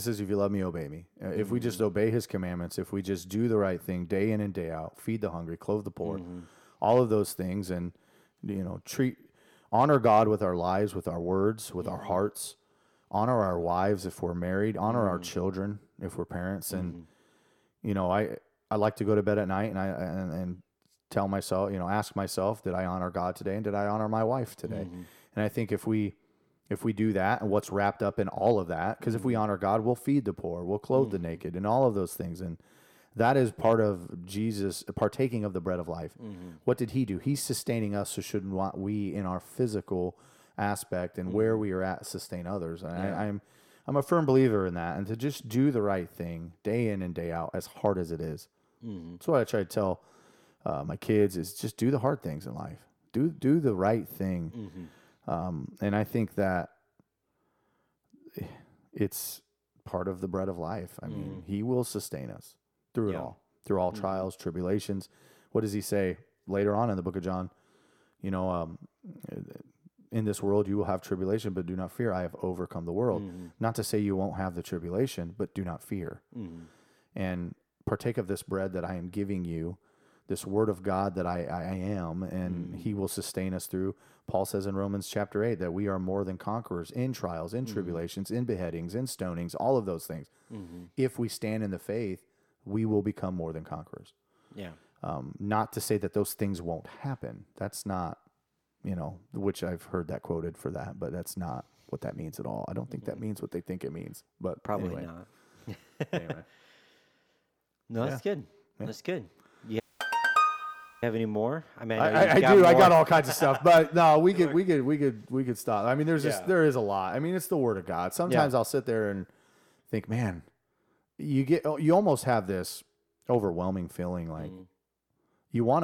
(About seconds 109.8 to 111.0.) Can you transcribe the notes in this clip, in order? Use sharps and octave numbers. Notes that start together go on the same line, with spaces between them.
G6
A#5
G6
D#6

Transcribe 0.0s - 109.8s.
says if you love me obey me. Uh, if we mm-hmm. just obey his commandments if we just do the right thing day in and day out feed the hungry clothe the poor mm-hmm. all of those things and you know treat honor god with our lives with our words with our hearts honor our wives if we're married honor our children if we're parents and you know i i like to go to bed at night and i and, and tell myself you know ask myself did i honor god today and did i honor my wife today? And i think if we if we do that and what's wrapped up in all of that because if we mm-hmm. honor god we'll feed the poor we'll clothe the mm-hmm. naked and all of those things. And that is part of jesus partaking of the bread of life. Mm-hmm. What did he do? He's sustaining us so shouldn't we in our physical aspect and where we are at sustain others. And I, i'm i'm a firm believer in that. And to just do the right thing day in and day out as hard as it is. that's what i try to tell uh, my kids is just do the hard things in life. Do do the right thing um, and I think that it's part of the bread of life. I mean, He will sustain us through it all, through all trials, tribulations. What does He say later on in the book of John? You know, um, in this world you will have tribulation, but do not fear. I have overcome the world. Not to say you won't have the tribulation, but do not fear. And partake of this bread that I am giving you, this word of God that I, I am, and mm. He will sustain us through. Paul says in Romans chapter 8 that we are more than conquerors in trials, in mm. tribulations, in beheadings, in stonings, all of those things. Mm-hmm. If we stand in the faith, we will become more than conquerors. Yeah. Um, not to say that those things won't happen. That's not, you know, which I've heard that quoted for that, but that's not what that means at all. I don't think that mm-hmm. means what they think it means. But Probably anyway, not. anyway. No, that's good. That's good. You